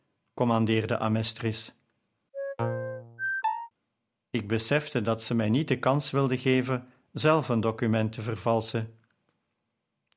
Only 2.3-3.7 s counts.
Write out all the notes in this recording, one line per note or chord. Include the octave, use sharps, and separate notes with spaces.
C#5
A#2 C5
G6
A5 A#5